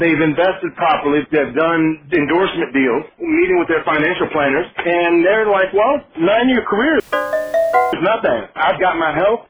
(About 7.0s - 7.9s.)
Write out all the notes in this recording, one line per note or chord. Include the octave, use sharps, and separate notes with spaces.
D4 F#4 A4 C5 D5
D#5
E5
F#4 B4 F#5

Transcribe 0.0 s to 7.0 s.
They've invested properly. They've done endorsement deals, meeting with their financial planners, and they're like, well, nine-year career